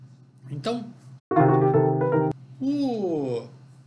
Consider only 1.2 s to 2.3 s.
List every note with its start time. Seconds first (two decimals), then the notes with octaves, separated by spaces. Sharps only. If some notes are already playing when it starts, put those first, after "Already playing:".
1.31 F#4
1.36 D#3 F4
1.39 C3
1.49 F#4
1.61 G4
1.74 C3 D#3 A4
2.01 B4
2.12 C3 D#3 A#4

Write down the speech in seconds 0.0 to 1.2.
então